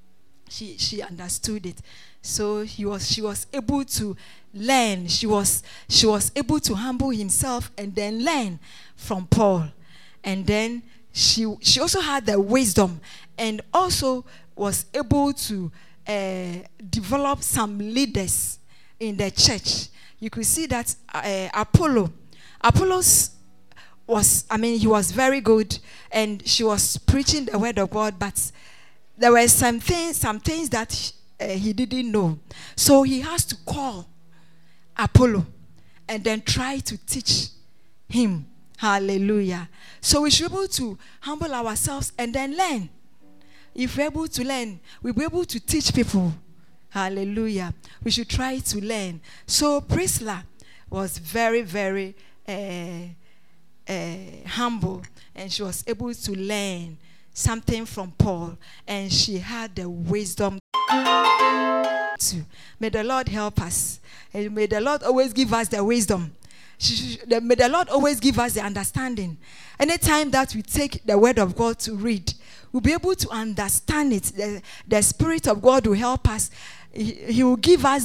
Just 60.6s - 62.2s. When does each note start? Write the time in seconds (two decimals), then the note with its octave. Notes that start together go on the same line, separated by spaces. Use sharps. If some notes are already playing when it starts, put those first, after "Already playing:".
60.74 C6
60.88 C4 A5 F#6
61.05 F4 A#4 D#6
61.24 A5 A#5 C6
61.39 C4 E4 A4
61.84 G#4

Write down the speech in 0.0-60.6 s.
She, she understood it. So he was, she was able to learn. She was, she was able to humble himself and then learn from Paul. And then she, she also had the wisdom and also was able to uh, develop some leaders in the church. You could see that uh, Apollo, Apollos was, I mean, he was very good and she was preaching the word of God, but there were some things, some things that uh, he didn't know. So he has to call Apollo and then try to teach him. Hallelujah. So we should be able to humble ourselves and then learn. If we're able to learn, we'll be able to teach people. Hallelujah. We should try to learn. So Priscilla was very, very Uh, uh, humble and she was able to learn something from Paul and she had the wisdom